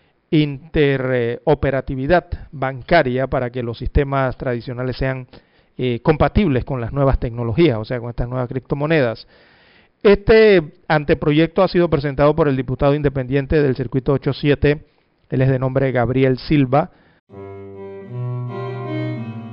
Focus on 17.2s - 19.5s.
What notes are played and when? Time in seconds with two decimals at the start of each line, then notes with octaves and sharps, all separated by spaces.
17.31 G2
17.75 G3
18.04 B2
18.48 B2 G3 F4
18.84 B2 D#4
19.15 A2 A#3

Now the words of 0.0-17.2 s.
interoperatividad bancaria para que los sistemas tradicionales sean eh, compatibles con las nuevas tecnologías, o sea, con estas nuevas criptomonedas. Este anteproyecto ha sido presentado por el diputado independiente del circuito 87, él es de nombre Gabriel Silva.